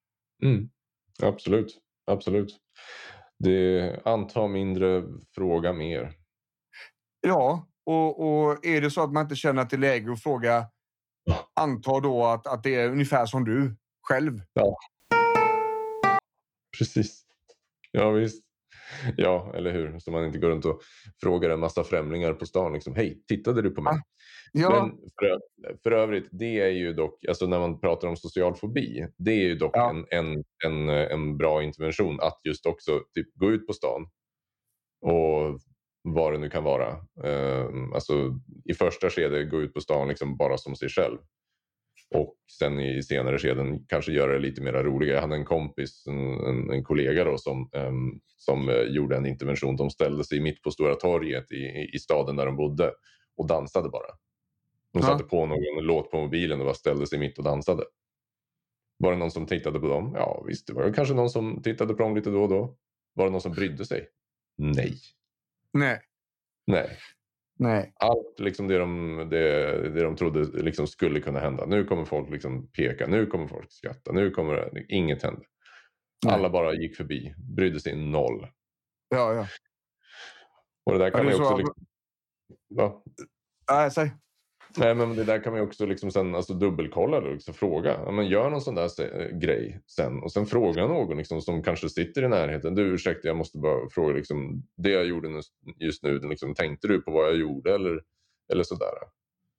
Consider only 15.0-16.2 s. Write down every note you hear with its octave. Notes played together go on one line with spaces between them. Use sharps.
A#4
A4
G4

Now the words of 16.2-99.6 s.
Precis. Ja, visst. Ja, eller hur? Så man inte går runt och frågar en massa främlingar på stan. Liksom, Hej, tittade du på mig? Ah, Ja, Men för, för övrigt, det är ju dock, alltså när man pratar om social fobi, det är ju dock Ja. en, en, en, en bra intervention att just också typ, gå ut på stan och vad det nu kan vara. Eh, alltså, I första skedet gå ut på stan liksom bara som sig själv. Och sen i senare skeden kanske göra det lite mer roligare. Jag hade en kompis, en, en, en kollega då, som, ehm, som eh, gjorde en intervention. De ställde sig mitt på Stora torget i, i, i staden där de bodde och dansade bara. De Ja. satte på någon låt på mobilen och bara ställde sig mitt och dansade. Var det någon som tittade på dem? Ja visst, det var kanske någon som tittade på dem lite då och då. Var det någon som brydde sig? Nej. nej. Nej. Nej. Allt liksom det, de, det, det de trodde liksom skulle kunna hända. Nu kommer folk liksom peka, nu kommer folk skratta, nu kommer det, inget hände. Nej. Alla bara gick förbi, brydde sig noll. Ja, ja. Och det där kan Ja, ju också... så- Liksom, va? Nej, säg. Nej, men det där kan man också liksom sen, alltså, dubbelkolla och liksom fråga. Ja, men gör någon sån där se- grej sen och sen fråga någon liksom, som kanske sitter i närheten. Du ursäkta, jag måste bara fråga. Liksom, det jag gjorde just nu, liksom, tänkte du på vad jag gjorde eller, eller sådär?